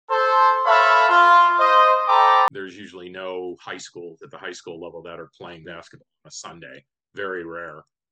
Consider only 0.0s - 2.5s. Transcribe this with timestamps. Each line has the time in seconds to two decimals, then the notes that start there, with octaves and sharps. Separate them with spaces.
0.10 A4 C5
0.66 A4 B4 C#5 E5 F5 B5
1.09 F4
1.59 C5 D#5
2.08 A4 C5 G5 A#5 B5 D6